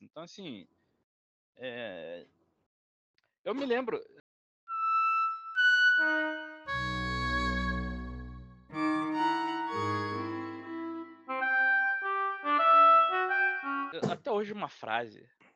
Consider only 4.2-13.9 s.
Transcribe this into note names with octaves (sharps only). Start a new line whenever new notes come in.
E6
F#6
D#4
B1 C#5
D#3 D6
E4 F#5 A#5
G#2 G#4 A#4 C#6 G#6
C4 E4
E4
C4
G5
G4
D4
E5
F#4
G5
C#4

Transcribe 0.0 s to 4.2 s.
Então, assim. É... Eu me lembro